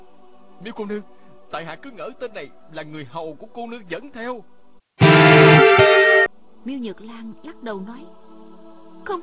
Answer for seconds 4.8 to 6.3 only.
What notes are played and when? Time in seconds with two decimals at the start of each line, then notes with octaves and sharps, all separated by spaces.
5.02 D#3 E4 G4 A4 F5
5.79 D#5